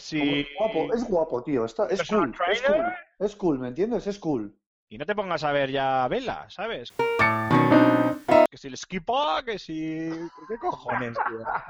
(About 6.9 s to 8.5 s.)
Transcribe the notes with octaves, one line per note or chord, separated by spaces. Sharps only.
A#4
A2 D6 A6 C#7
B2 D#3 F#3 C#4
C4 D4 D#4
B3 D#4 F4 E5